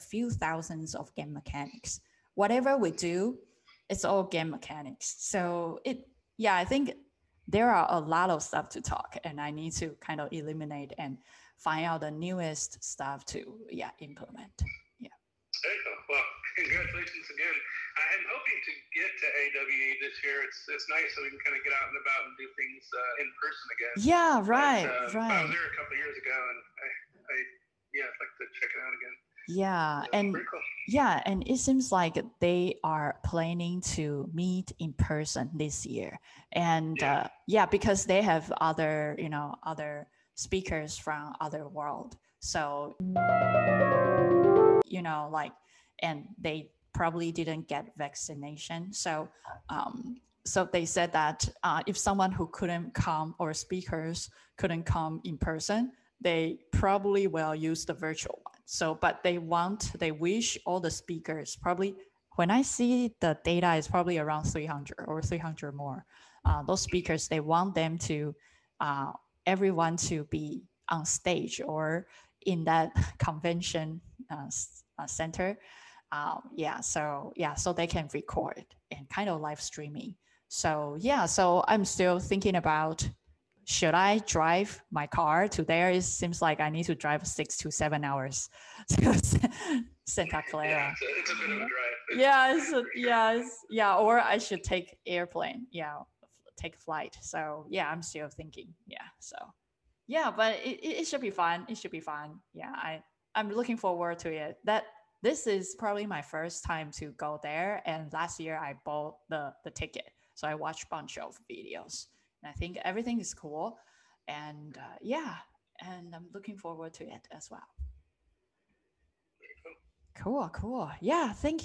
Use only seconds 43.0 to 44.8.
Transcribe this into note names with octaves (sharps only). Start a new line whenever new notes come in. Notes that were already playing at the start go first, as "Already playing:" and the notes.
Already playing: F#3
A#2 F5
E5
A#2 E5
D#5
F#3 D5
C#5
C#3 C5
F#4
C#3 F4
F4
C#3 G4
A4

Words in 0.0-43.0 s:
few thousands of game mechanics. Whatever we do, it's all game mechanics. So it, yeah, I think there are a lot of stuff to talk, and I need to kind of eliminate and find out the newest stuff to yeah implement. There you go. Well, congratulations again. I'm hoping to get to AWE this year. It's it's nice so we can kind of get out and about and do things uh, in person again. Yeah, right, but, uh, right. I was there a couple years ago, and I, I yeah, I'd like to check it out again. Yeah, and cool. yeah, and it seems like they are planning to meet in person this year, and yeah, uh, yeah because they have other you know other speakers from other world. So